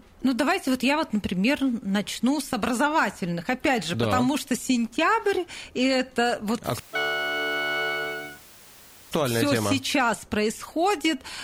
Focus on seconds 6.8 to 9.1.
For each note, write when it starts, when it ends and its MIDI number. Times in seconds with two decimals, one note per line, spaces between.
6.94 8.37 38
6.94 8.37 50
6.94 8.37 76
6.94 8.37 78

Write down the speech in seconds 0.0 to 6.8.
ну, давайте вот я вот, например, начну с образовательных. Опять же, да. потому что сентябрь, и это вот